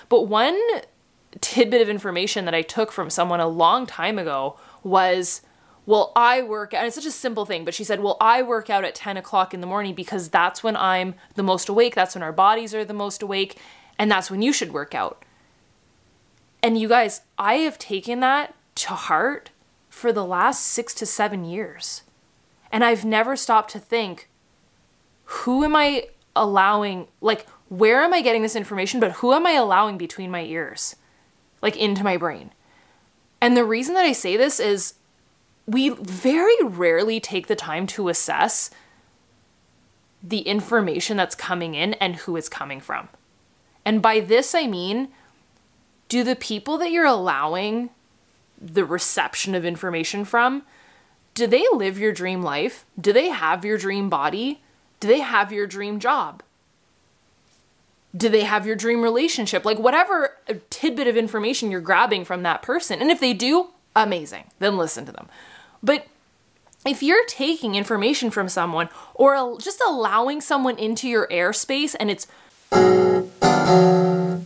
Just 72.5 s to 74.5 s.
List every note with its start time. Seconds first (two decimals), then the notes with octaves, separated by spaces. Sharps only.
72.72 B1 G#2 B2 G#3
73.42 B1 D#3 G3 D4 F4 F#5
73.65 D3 D#3 F3 F#3